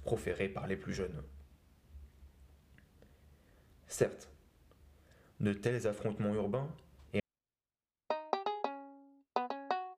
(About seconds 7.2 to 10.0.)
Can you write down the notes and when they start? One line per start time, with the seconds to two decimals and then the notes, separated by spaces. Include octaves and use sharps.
8.10 D#4
8.33 G4
8.46 G#4
8.64 C#4
9.36 B3
9.50 C#4
9.71 F#4